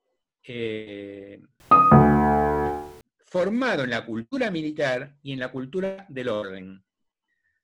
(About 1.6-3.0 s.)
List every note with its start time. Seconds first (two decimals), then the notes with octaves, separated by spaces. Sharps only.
1.71 D#6
1.91 D2